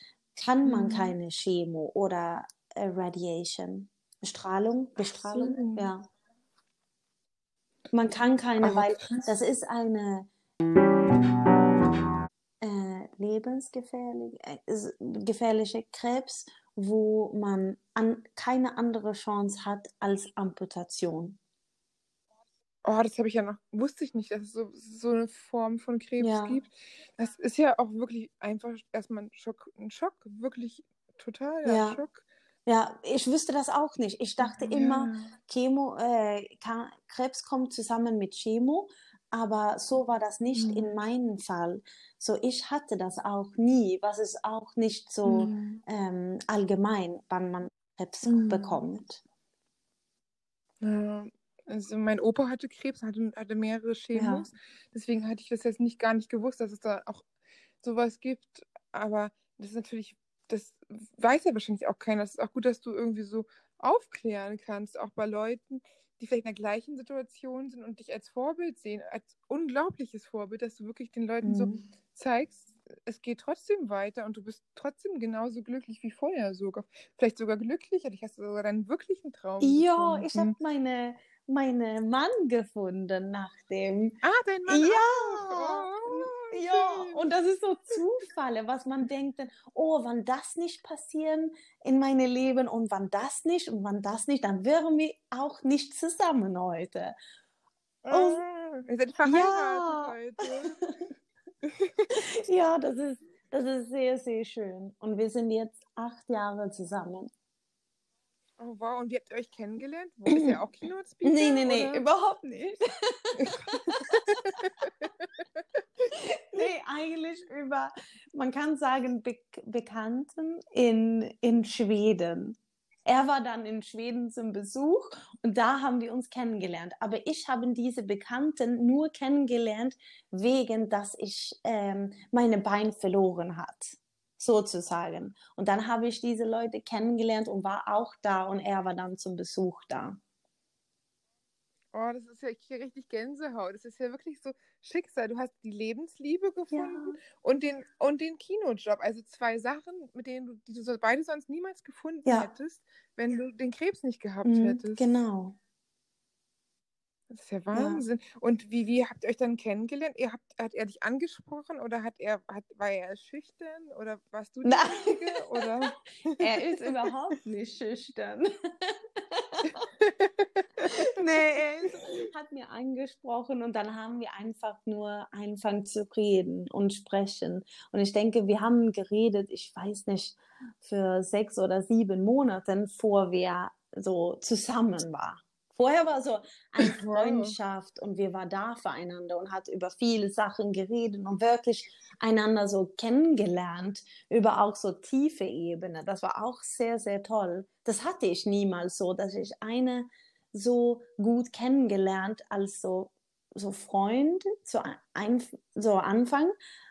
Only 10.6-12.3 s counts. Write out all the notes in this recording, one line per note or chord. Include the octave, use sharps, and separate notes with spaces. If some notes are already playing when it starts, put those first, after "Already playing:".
Already playing: E3
G3 C#4 G4
B2
F#3 B3 D4 G4
E2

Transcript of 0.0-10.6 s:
kann man Mhm. keine Chemo oder äh, Radiation. Strahlung, Bestrahlung, so. ja. Man kann keine, Ah, weil das ist eine